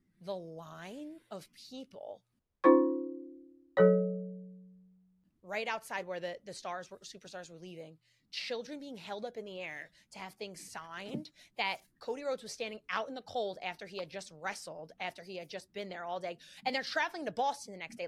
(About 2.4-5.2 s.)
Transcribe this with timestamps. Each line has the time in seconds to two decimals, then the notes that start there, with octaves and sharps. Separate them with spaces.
2.64 C#4 D#4 F4 C5 C#6
3.77 F#3 A4 C#5